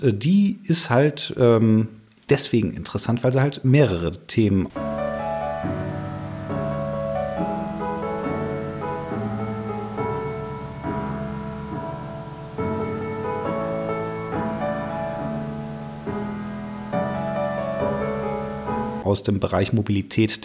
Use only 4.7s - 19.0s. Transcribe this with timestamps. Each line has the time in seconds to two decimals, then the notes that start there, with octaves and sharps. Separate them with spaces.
4.76 D2 D3 A3 C#5 E5
4.98 D5 F#5
5.19 E5 G#5
5.41 D5 F#5
5.63 G#1 F#2 D3 F#3
6.50 D2 D3 G#3 C#5 E5
6.71 C#5 E5
6.93 C#5 E5
7.15 D5 F#5
7.37 F#1 F#2 E3 G#3 E5 G#5
7.80 G#4 B4
8.02 A4 C#5
8.23 F#1 F#2 D3 F#3 A3 A4 C#5
8.81 G#4 B4
9.10 A1 A2 G#3
9.39 A4
9.69 G#4
9.97 E1 D2 C#3 F#3 A4
10.84 D2 C#3 E3 G#3
11.71 E1 D2 C#3 E3
12.58 G#1 F#2 C#3 F#3 A3 A4
12.80 A4
13.01 A4
13.23 G#4 B4
13.45 A1 A2 E3 A4 C#5
13.89 A4
14.32 C#2 C#3 E3 A3 G#4 B4
14.60 D5 F#5
14.89 E5 G#5
15.19 E2 D3 A3
16.06 E2 B2 G#3
16.92 F#1 F#2 C#3 G#3 D5 F#5
17.14 E5 G#5
17.36 D5 F#5
17.58 C#5 E5
17.79 D2 C#3 G#3 B4 D5
18.01 A4 C#5
18.23 G#4
18.66 C#2 B2 A3 G#4 B4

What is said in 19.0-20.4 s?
aus dem Bereich Mobilität